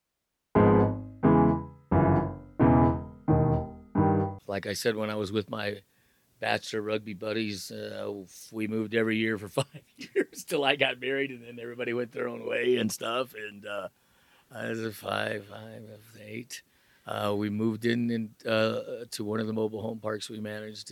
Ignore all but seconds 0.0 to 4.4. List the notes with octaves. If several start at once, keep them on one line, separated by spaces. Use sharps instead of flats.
G#1 G#2 F3 G#3 B3
E2 C#3 E3 G#3
G1 F#2 C#3 E3
E1 E2 C#3 E3
E1 D#2 D#3
G2 D#3 G3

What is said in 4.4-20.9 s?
Like I said, when I was with my bachelor rugby buddies, uh, we moved every year for five years till I got married, and then everybody went their own way and stuff. And uh, as a five, five, eight. Uh, we moved in, in uh, to one of the mobile home parks we managed